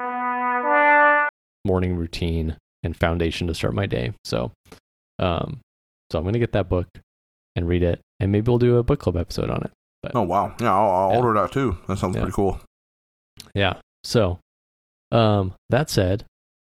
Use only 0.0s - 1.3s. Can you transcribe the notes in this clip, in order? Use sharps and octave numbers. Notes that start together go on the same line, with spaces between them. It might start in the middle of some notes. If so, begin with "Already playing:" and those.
Already playing: B3
D4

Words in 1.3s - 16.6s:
morning routine and foundation to start my day. So, um, so I'm gonna get that book and read it, and maybe we'll do a book club episode on it. Oh wow, yeah, I'll, I'll Yeah. order that too. That sounds Yeah. pretty cool. Yeah. So, um, that said,